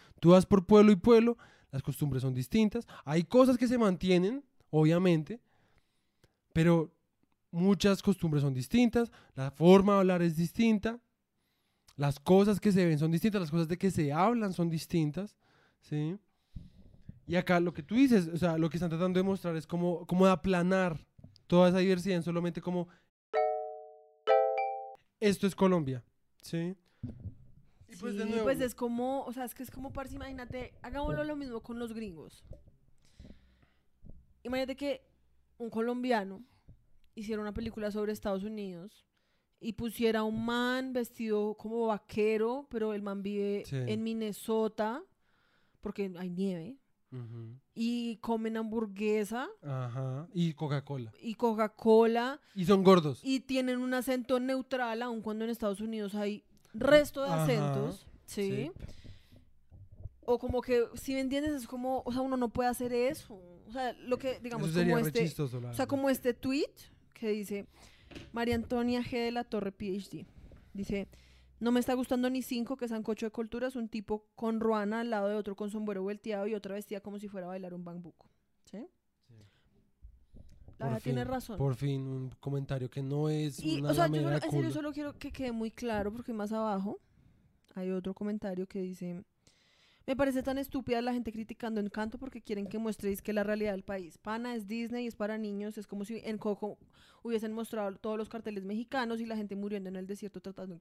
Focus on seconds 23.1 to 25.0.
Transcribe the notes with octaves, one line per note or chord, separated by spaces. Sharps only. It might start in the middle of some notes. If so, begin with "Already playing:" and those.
A4 D#5 F#5
A4 C5 E5 G5
G5